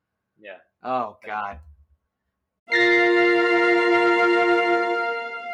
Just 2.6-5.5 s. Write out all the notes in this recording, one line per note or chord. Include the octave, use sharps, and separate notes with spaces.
F4 A#4 F5 A6 A#6 C7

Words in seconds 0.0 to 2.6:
Yeah. Oh God.